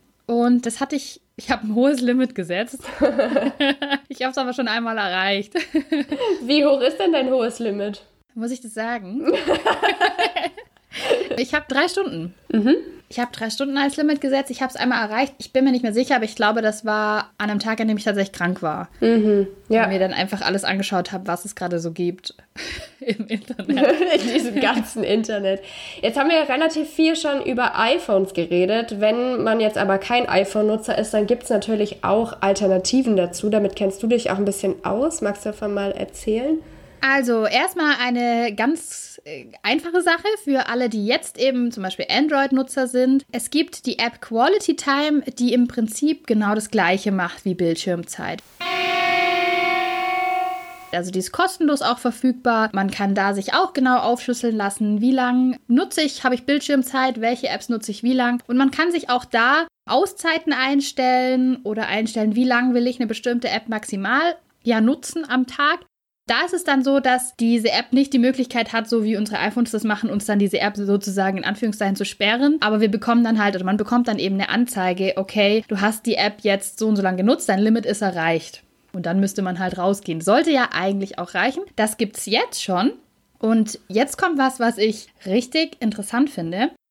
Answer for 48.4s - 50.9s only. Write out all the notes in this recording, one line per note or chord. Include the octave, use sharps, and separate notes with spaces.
F4 F#4